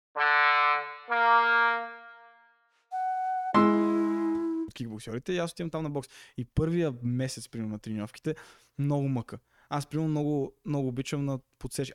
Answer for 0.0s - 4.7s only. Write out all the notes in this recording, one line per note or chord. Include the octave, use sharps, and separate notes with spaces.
D3
A#3
F#5
G#3 E4 C6 E6